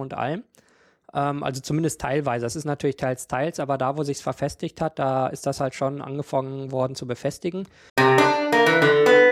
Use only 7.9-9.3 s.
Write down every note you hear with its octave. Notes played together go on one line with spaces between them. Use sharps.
C3
D4
A#3
E3
D3
B3